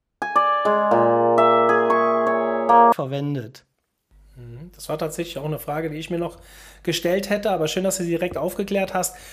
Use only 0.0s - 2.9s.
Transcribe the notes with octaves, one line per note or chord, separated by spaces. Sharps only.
G#5
D5
G#3
A#2
E5
G#4
C#6
C#5
A#3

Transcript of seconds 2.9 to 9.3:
verwendet. Mhm. Das war tatsächlich auch eine Frage, die ich mir noch gestellt hätte, aber schön, dass du sie direkt aufgeklärt hast.